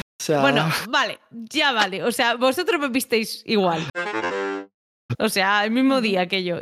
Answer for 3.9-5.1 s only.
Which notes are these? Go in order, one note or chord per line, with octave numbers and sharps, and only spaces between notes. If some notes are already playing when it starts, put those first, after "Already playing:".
F3
G#3
A2
F2
G2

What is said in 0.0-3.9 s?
O sea, Bueno, vale, ya vale. O sea, vosotros me visteis igual.